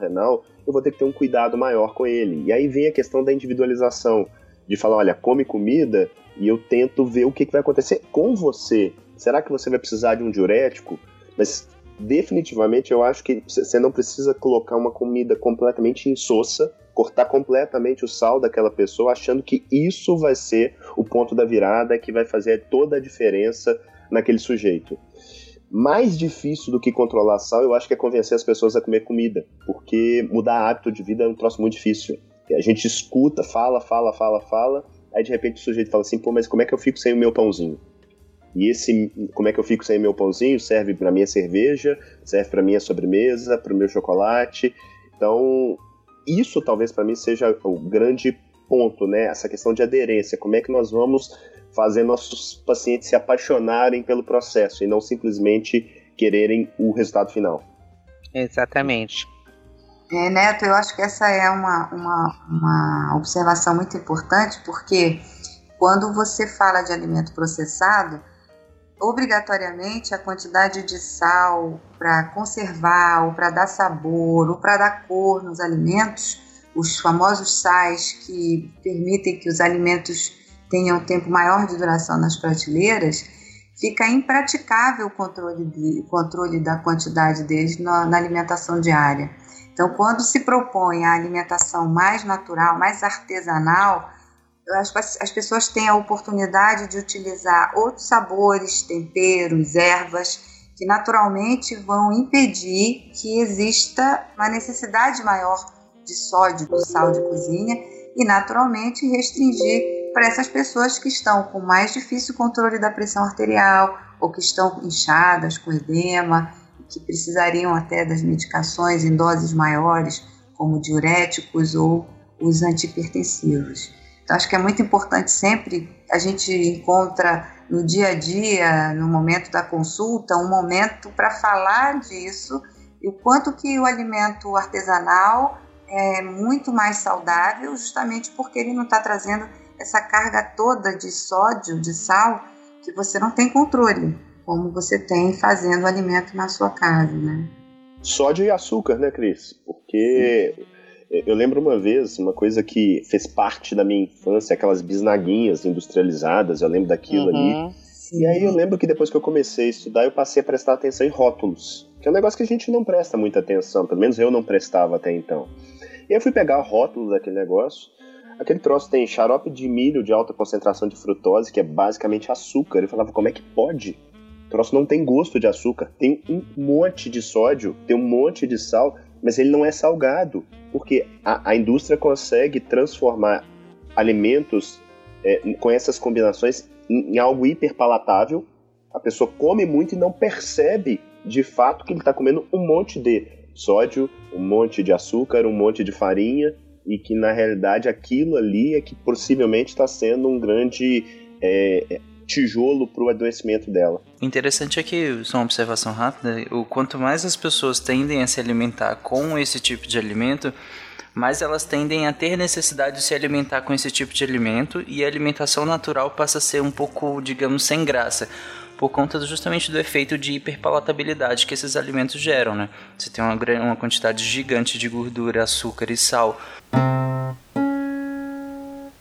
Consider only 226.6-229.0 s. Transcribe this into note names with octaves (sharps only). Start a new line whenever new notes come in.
C3 C4
C#4